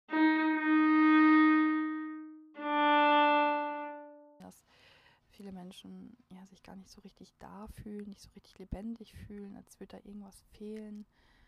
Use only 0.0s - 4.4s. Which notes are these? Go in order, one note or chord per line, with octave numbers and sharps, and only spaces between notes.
D#4
D#4
D4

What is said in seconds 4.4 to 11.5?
dass viele Menschen ja, sich gar nicht so richtig da fühlen, nicht so richtig lebendig fühlen, als würde da irgendwas fehlen.